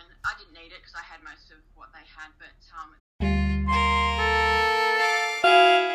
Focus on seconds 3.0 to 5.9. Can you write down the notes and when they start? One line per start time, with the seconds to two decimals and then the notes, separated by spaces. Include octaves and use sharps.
3.20 D2 G3 F4
3.68 A#3 A#4 C6
4.19 A4
4.98 F5 D6
5.44 E4 F#4 G#4 F5